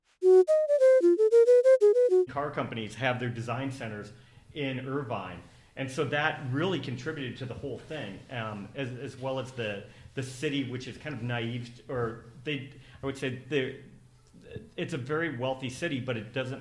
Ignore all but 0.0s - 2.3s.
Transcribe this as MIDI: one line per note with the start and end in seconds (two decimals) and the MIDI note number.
0.23 0.41 66
0.48 0.65 75
0.68 0.78 74
0.80 1.00 72
1.02 1.16 65
1.18 1.27 69
1.31 1.43 70
1.46 1.60 71
1.64 1.74 72
1.81 1.92 68
1.94 2.09 71
2.10 2.21 66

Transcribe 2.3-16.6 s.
car companies have their design centers in Irvine. And so that really contributed to the whole thing, um, as, as, well as the, the city, which is kind of naive, or they, I would say it's a very wealthy city, but it doesn't